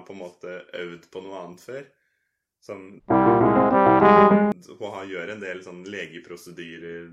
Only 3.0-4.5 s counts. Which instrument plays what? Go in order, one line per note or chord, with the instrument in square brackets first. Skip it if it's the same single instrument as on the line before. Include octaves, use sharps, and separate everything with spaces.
[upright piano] C2 [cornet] G3
[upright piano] A#2
[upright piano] C2 [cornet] G#3
[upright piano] C4
[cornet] G3 [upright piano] C4
[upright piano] C2
[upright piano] G3 [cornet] G#3
[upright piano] G3
G#3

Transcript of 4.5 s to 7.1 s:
hun gjør en del sånn legeprosedyrer